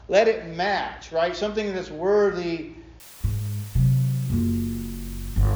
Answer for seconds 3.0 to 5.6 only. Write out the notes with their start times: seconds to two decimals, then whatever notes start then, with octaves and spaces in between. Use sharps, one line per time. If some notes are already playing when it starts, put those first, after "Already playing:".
3.24 G#2
3.75 C3 F#3
4.30 F#1 F4
5.36 G1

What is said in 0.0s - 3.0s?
Let it match, right? Something that's worthy,